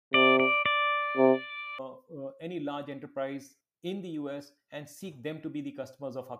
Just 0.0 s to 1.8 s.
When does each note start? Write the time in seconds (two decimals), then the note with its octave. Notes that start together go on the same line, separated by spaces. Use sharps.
0.13 C3 D5
0.40 D5
0.66 D5
1.17 C3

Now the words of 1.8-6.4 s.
any large enterprise in the US and seek them to be the customers of our